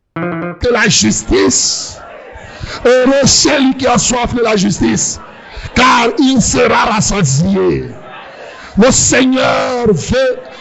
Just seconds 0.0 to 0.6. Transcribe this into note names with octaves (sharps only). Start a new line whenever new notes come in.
E3
F3
E3
F3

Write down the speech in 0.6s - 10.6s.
de la justice? Heureux celui qui a soif de la justice, car il sera rassasié. Le Seigneur veut